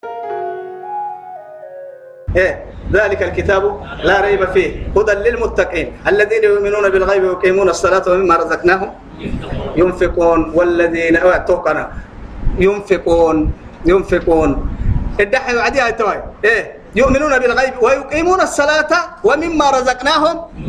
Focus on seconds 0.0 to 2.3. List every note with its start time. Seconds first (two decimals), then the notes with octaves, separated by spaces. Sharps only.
0.03 A#4 F5
0.23 G#4
0.30 F#4
0.56 F#5
0.83 G#5
1.09 F#5
1.36 D#5
1.63 C#5
1.89 C5